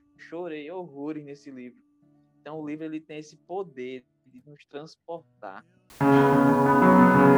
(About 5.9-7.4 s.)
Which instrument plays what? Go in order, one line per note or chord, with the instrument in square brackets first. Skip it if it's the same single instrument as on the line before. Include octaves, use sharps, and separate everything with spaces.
[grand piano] C#3
B3
C#3
C#3
B3
F#3
B3
C#3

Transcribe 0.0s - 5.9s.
chorei horrores nesse livro. Então, o livro ele tem esse poder de nos transportar